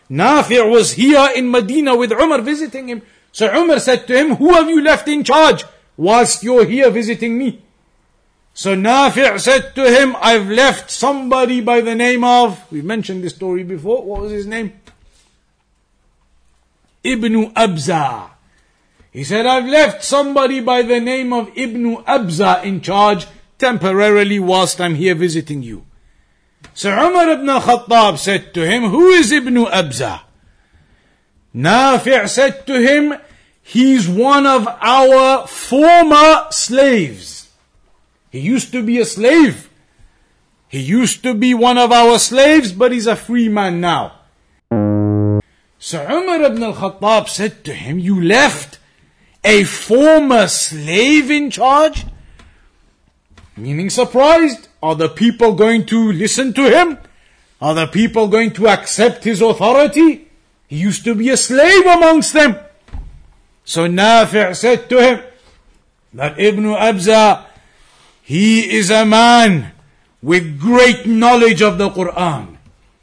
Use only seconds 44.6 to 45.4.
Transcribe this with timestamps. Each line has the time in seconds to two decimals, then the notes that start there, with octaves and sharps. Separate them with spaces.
44.71 A#2
44.76 G#2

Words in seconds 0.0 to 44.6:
Nafi' was here in Medina with Umar visiting him. So Umar said to him, who have you left in charge whilst you're here visiting me? So Nafi' said to him, I've left somebody by the name of, we've mentioned this story before, what was his name? Ibn Abza. He said, I've left somebody by the name of Ibn Abza in charge temporarily whilst I'm here visiting you. So Umar ibn al-Khattab said to him, Who is Ibn Abza? Nafi' said to him, He's one of our former slaves. He used to be a slave. He used to be one of our slaves, but he's a free man now.